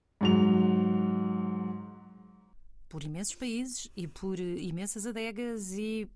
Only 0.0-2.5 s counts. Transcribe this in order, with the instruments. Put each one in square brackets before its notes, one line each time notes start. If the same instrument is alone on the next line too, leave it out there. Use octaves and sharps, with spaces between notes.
[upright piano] G#2 F#3 F7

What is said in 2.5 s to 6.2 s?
por imensos países e por imensas adegas e.